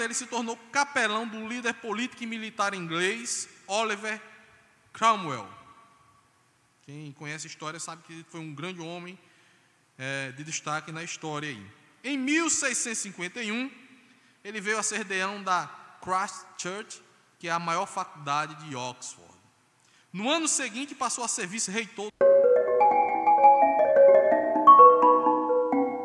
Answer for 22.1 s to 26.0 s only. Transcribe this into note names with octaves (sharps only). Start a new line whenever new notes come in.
G4 C#5
B4
D#5
G4
G#5
E4 G5
G5
E4
G#5
C#5
G#5
C#4 E5
D#5
C#5
C#5
G4
D#5
D#4 E5
D#4
C#6
B4
D#4 B5
D#4
B4
C#4 G5